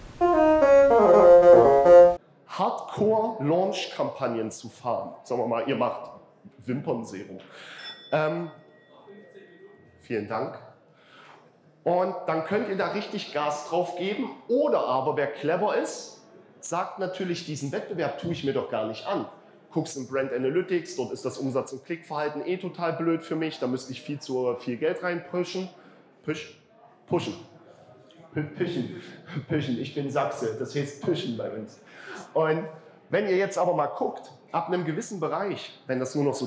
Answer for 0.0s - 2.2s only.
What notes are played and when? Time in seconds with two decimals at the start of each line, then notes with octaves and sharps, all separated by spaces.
0.21 F4
0.33 D#4
0.61 C#4
0.90 A#3
0.99 G#3
1.06 F3
1.13 G#3
1.20 F3
1.42 F3
1.54 A#2
1.64 C#3
1.85 F3